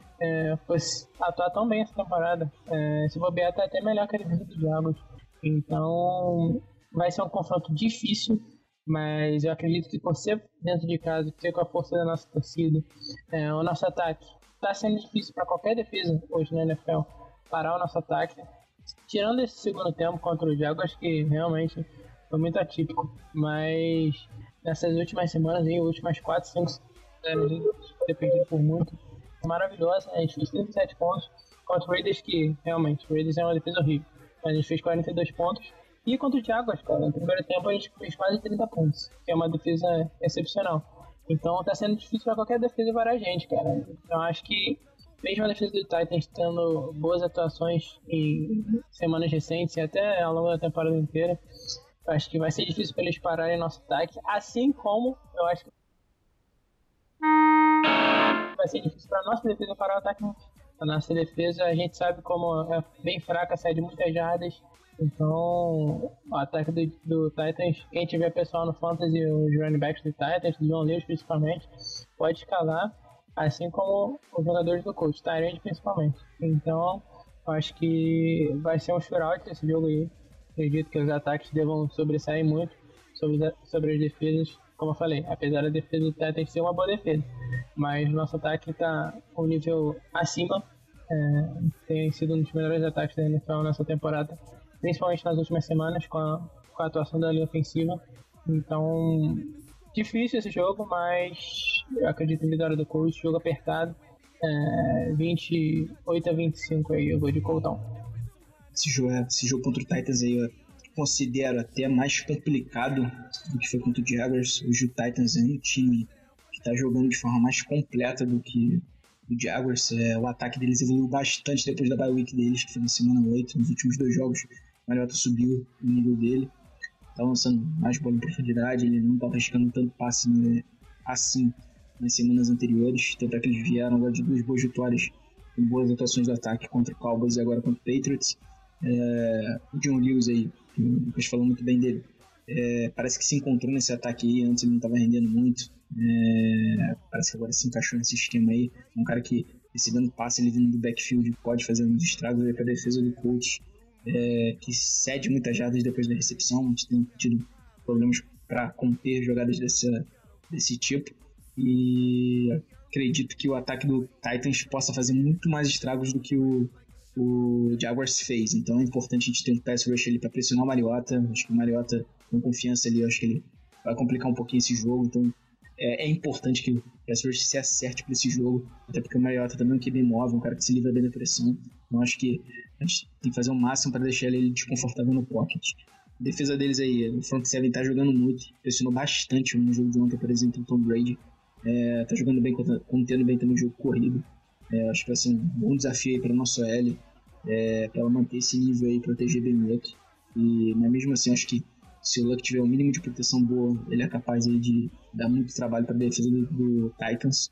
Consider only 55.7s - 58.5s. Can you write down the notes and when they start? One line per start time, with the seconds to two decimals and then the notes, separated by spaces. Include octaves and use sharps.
57.23 D#4
57.84 A3 C#4 D#4
58.18 F4